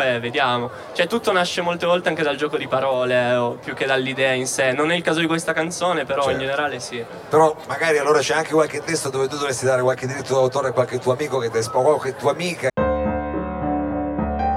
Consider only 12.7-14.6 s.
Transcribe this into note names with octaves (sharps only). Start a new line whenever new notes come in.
D2 C5
D2
F#3
D3
D3
D2
G5